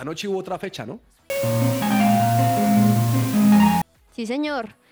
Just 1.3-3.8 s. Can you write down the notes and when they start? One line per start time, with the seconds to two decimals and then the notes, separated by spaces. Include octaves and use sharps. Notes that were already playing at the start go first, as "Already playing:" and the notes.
Already playing: C#5
1.43 A#2
1.61 C4
1.81 G#3 G#5
1.90 G5
1.99 A#2 F5
2.19 A#2
2.38 C4
2.57 G#3
2.77 A#2
2.96 A#2
3.13 C4
3.33 G#3
3.52 F2 G#5
3.60 A#5
3.66 G#5